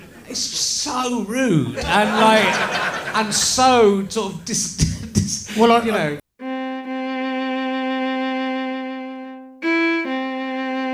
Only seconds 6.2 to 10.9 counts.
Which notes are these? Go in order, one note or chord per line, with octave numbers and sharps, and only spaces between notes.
C4
C4
E4
C4